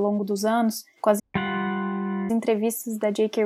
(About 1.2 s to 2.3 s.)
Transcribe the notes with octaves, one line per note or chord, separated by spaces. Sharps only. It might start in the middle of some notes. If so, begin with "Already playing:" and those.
G3 F4 F#5